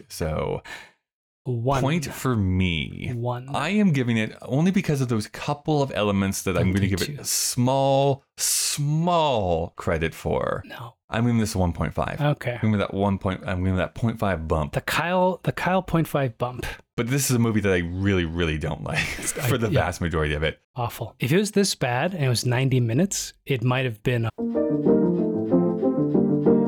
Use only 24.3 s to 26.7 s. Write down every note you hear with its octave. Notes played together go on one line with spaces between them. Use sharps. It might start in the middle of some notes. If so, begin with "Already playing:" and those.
A#3
D#4 A#4 D5
D3
G3 A#3 D#4 A#4
F3
A3 D#4
A2
F3 C4 F4
A3
C4 G4
D3
G3 A#3
D3
G3 A#3 D#4 A#4